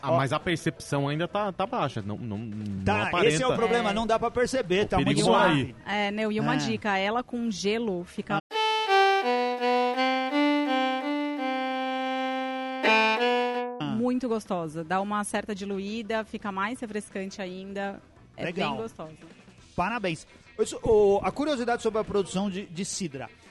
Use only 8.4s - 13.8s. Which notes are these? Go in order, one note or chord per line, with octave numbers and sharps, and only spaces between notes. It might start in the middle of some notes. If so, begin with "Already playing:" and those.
A4
G4
B3
B3
C4
D4
C4
D4
C4
A3
B3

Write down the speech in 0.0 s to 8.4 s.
Ah, Ó, mas a percepção ainda tá, tá baixa. Não, não, não tá, aparenta. esse é o problema, É. não dá pra perceber, O tá muito suave. aí. É, Neu, e uma É. dica, ela com gelo fica Ah.